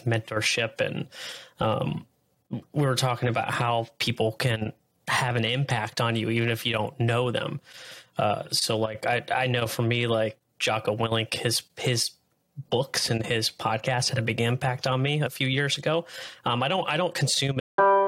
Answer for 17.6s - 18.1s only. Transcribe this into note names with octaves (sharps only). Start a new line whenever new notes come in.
G3 G5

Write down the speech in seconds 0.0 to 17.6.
mentorship and um, we were talking about how people can have an impact on you even if you don't know them. Uh, so like I I know for me like Jocko Willink his his books and his podcast had a big impact on me a few years ago. Um, I don't I don't consume